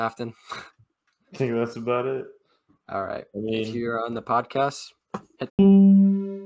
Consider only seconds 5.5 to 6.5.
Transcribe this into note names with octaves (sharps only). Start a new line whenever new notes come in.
G3